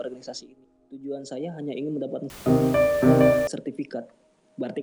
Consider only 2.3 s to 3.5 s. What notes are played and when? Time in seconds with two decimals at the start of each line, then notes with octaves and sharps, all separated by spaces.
2.46 C3 D#3 D#5
2.74 D5
3.02 C3 D#3 D5
3.21 D5